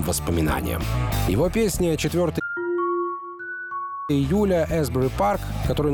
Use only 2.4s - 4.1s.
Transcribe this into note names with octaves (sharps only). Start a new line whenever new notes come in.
F6
F4
C#6
F#6
C#6